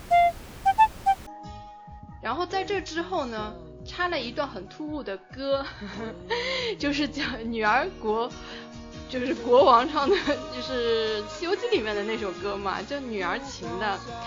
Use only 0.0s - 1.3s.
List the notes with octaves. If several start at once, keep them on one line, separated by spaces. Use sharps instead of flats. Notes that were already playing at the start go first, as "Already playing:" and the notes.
F5
G5
A5
G5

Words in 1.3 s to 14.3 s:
然后在这之后呢，插了一段很突兀的歌，就是讲《女儿国》。就是国王唱的，就是《西游记》里面的那首歌嘛，叫《女儿情》的，